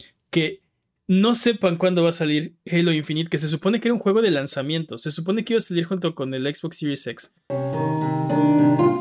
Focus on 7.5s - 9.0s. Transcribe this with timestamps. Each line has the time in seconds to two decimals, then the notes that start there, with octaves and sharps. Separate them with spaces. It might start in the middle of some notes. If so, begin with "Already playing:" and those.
Already playing: C3 C#4
7.73 D#3
8.01 C3
8.29 D#3 D4
8.58 C3
8.79 F4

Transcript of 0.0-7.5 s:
que no sepan cuándo va a salir Halo Infinite, que se supone que era un juego de lanzamiento. Se supone que iba a salir junto con el Xbox Series X.